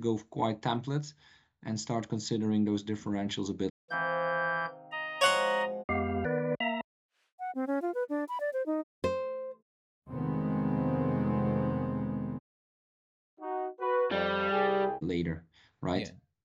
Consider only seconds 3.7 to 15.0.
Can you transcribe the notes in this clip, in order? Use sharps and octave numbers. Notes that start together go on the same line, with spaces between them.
C3 D#3 E3 F5 G6
D#5 A#5
F3 G#3 F#4 C#5 F#5 C6
F2 G#3 B3 G4 F5
D#3 B3 B4 D5
A#3 E5 A#5
F#5
C4
C#4
F4
B4
D4
B5
D5
C5
D#4
C5
F1 D#3 G#3 B3 C4
D#4 F#4
F#4 B4
F2 G3
C2 G#4 G5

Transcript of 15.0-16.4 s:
later, right?